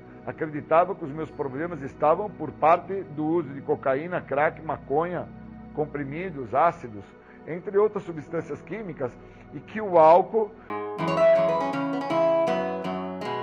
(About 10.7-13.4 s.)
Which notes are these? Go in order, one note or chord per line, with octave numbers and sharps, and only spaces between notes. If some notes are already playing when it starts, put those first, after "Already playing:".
Already playing: G#2 G#3
F#2 E3 G#3
C#5
E5
F#2 E3 G#3 C#5
B4
C#4
E2 C#3 C#4
B3
C#4
E2 C#3 G#3 E4
F#2 F#3 B3
F#2 F#3
B2 G#3